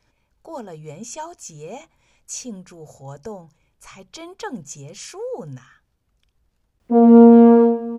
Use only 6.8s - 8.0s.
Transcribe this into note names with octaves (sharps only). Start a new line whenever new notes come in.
A#3